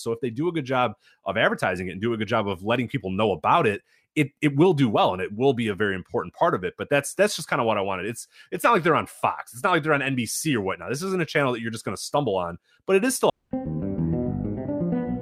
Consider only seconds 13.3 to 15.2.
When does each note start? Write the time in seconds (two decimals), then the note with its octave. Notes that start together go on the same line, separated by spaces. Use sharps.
13.53 C4
13.65 D#2
13.82 G2
13.98 E2
14.13 B2
14.26 G1
14.44 G#2
14.57 C3
14.68 D4
14.80 F3
14.92 B3
15.07 B1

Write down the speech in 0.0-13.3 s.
So if they do a good job of advertising it and do a good job of letting people know about it it it will do well and it will be a very important part of it. But that's that's just kind of what i wanted. It's it's not like they're on fox. It's not like they're on nbc or whatnot. This isn't a channel that you're just going to stumble on but it is still